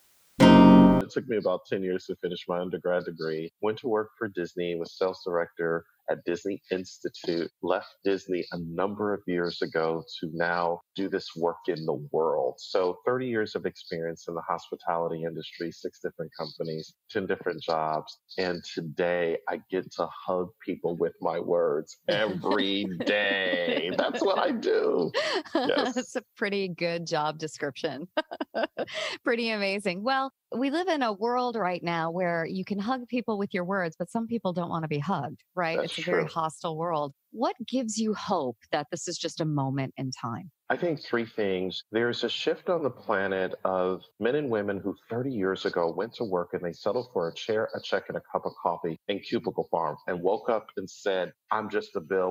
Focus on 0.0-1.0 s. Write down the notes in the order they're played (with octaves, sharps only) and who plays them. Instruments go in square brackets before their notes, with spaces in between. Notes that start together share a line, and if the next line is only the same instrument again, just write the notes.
[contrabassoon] F#1 [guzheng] C3 D#4